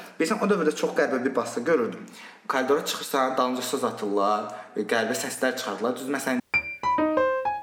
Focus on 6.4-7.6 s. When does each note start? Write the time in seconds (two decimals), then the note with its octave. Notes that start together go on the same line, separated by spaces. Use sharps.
6.54 D7
6.83 B5
6.98 D#4
7.17 C5
7.45 G#5